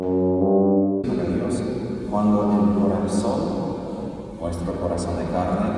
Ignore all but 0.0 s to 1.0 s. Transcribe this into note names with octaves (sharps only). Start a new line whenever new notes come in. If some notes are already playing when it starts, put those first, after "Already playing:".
Already playing: F#2
G2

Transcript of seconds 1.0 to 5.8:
para Dios cuando el corazón, nuestro corazón de carne,